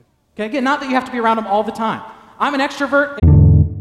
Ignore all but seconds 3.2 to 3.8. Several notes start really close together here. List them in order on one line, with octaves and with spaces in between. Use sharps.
E2 D3 G#2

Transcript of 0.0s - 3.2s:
Okay, again, not that you have to be around them all the time. I'm an extrovert.